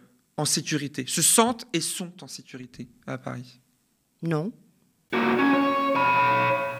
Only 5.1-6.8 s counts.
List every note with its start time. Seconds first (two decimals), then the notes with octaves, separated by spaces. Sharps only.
5.13 A#3 F#4
5.39 C#4
5.53 C#5
5.95 C#5 B5